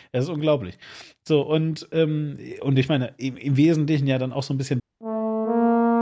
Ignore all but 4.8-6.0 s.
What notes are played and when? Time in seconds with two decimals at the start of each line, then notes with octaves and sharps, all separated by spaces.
5.03 A3
5.46 A#3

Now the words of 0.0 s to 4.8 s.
Das ist unglaublich. So, und, ähm, und ich meine, im, im Wesentlichen ja dann auch so ein bisschen